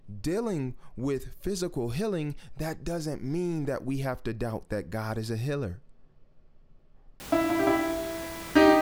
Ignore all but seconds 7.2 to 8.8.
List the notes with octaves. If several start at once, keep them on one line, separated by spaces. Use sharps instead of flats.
E4
E4
G4
E4
D#4 G4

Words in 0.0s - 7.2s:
dealing with physical healing, that doesn't mean that we have to doubt that God is a healer.